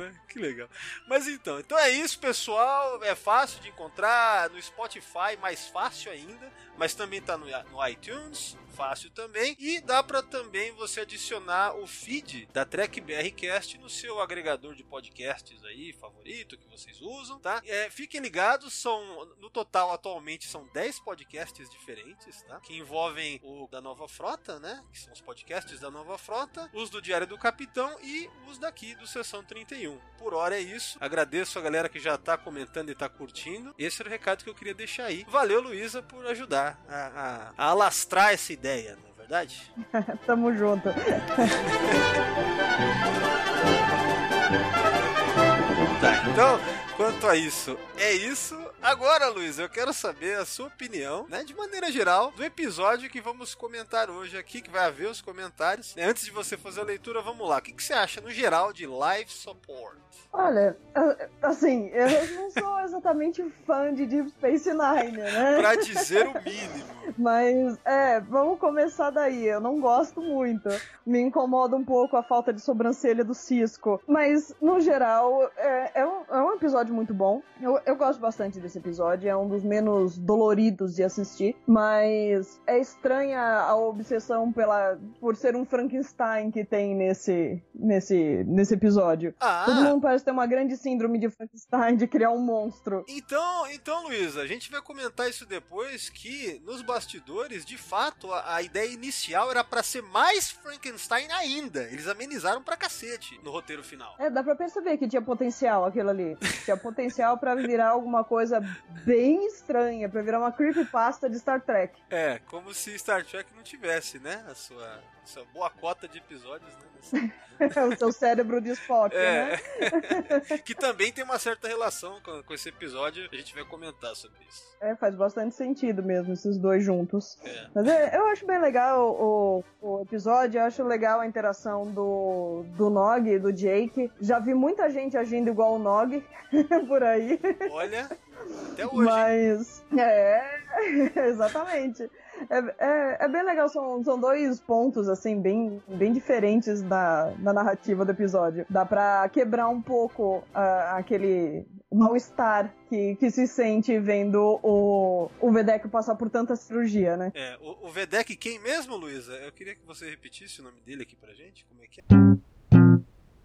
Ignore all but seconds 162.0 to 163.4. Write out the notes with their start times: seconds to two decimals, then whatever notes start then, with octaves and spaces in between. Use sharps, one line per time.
162.10 G#2 G3 C#4
162.72 A#2 F3 C4